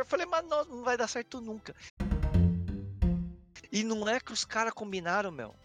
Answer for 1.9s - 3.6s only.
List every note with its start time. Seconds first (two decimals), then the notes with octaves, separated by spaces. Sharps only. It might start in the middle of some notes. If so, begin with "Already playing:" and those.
2.00 F3
2.11 D#3
2.23 D#3
2.34 F2
2.68 G2
3.02 F3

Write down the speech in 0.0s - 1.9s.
Eu falei, mas não, não vai dar certo nunca.